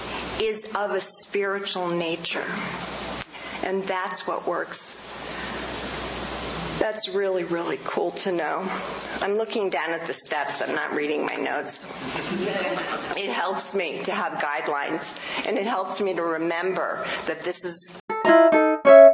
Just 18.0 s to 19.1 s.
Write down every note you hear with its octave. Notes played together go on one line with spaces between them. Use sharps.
A4
E4 F4 D#5 A#5
D#4 A4
C#4 C#5 E5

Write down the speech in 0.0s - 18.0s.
is of a spiritual nature. And that's what works that's really, really cool to know. I'm looking down at the steps. I'm not reading my notes. It helps me to have guidelines and it helps me to remember that this is